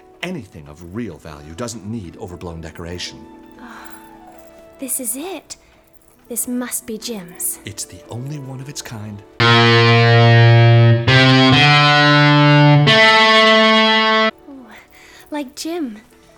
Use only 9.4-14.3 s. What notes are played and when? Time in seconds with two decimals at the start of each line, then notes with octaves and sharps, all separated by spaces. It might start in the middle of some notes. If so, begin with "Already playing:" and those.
Already playing: A#2
11.08 C3
11.52 D3
12.88 A3